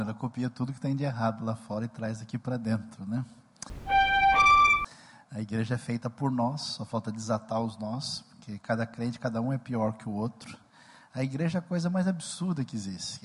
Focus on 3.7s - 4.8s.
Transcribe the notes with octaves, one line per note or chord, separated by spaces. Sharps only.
G5
D6